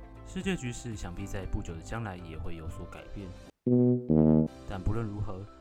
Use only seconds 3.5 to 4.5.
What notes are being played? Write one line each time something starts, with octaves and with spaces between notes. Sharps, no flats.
B2
D#2